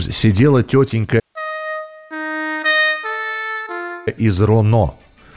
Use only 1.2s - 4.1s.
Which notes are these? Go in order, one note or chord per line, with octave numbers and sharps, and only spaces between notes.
D#5
D#4
D#5
A4
F4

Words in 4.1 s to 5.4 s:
из РОНО.